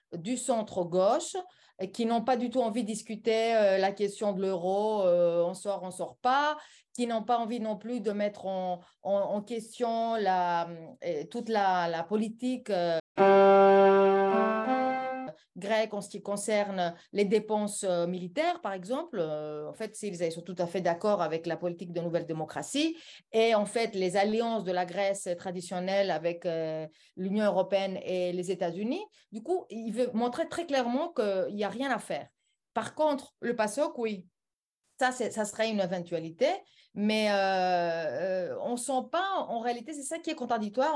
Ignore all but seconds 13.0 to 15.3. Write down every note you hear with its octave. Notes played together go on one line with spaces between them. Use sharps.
G3
A3
C4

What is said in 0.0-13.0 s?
du centre-gauche, qui n'ont pas du tout envie de discuter euh, la question de l'euro, euh, on sort, on sort pas, qui n'ont pas envie non plus de mettre en, en, question la, euh, toute la, la politique